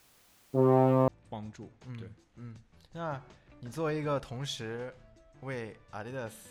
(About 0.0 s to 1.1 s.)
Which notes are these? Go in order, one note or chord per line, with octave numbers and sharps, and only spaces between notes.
C3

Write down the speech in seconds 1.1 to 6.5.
帮助。对，嗯，那你作为一个同时 为 Adidas